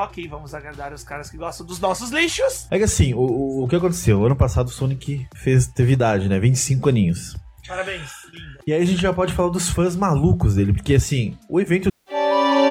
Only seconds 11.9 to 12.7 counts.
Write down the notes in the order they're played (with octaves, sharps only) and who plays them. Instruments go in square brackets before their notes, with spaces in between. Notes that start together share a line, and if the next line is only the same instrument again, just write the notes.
[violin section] C#4 G4 D5 [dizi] A5
[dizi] B5
B5
A5